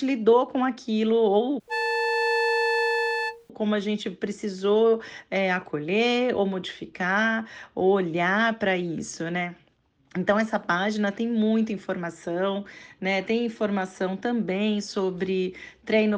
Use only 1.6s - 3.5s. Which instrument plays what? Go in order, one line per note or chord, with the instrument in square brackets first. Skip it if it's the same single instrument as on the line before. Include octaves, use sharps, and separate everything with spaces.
[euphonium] A#4 [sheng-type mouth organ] A5